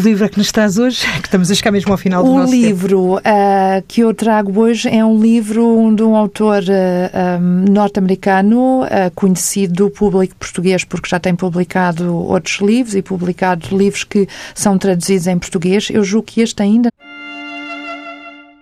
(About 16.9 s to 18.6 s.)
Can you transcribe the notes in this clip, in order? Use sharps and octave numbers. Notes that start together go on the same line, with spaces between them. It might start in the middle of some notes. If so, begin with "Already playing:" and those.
D4 F5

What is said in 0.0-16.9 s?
livro é que nos traz hoje? Que estamos a chegar mesmo ao final do o nosso O livro uh, que eu trago hoje é um livro de um autor uh, um, norte-americano, uh, conhecido do público português, porque já tem publicado outros livros e publicado livros que são traduzidos em português. Eu julgo que este ainda